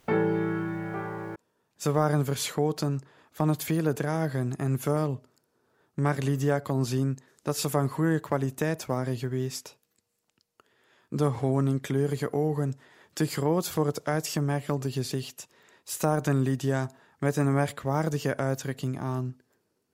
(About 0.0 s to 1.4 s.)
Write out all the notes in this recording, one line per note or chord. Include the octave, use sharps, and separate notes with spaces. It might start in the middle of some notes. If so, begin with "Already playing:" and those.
A2 E3 G3 A4
G4